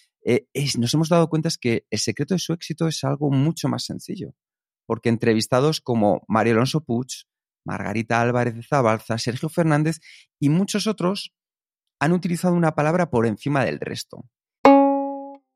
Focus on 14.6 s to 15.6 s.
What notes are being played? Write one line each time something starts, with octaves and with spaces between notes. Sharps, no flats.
C#4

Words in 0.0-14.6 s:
eh, es, nos hemos dado cuenta es que el secreto de su éxito es algo mucho más sencillo. Porque entrevistados como Mario Alonso Puig, Margarita Álvarez de Zabalza, Sergio Fernández y muchos otros han utilizado una palabra por encima del resto.